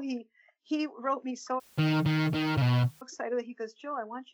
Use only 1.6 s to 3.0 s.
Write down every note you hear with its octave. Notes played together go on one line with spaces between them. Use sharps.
D#3
D#3
D#3
C#3
B2